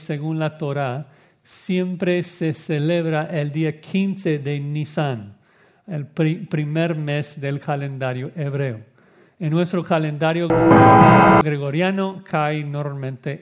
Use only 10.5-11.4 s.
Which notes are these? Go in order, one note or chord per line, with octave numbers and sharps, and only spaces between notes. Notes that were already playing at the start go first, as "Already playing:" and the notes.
Already playing: B1 E3
A2 G#3
B1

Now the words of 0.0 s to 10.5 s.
según la Torah, siempre se celebra el día 15 de Nisan, el primer mes del calendario hebreo. En nuestro calendario